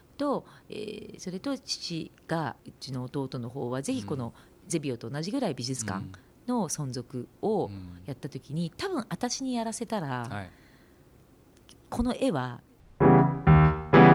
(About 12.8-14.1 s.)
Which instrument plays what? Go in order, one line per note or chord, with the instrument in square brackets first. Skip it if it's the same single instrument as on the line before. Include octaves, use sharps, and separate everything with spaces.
[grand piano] C#3 E3 G3 B3
D#2
C#3 E3 G3 B3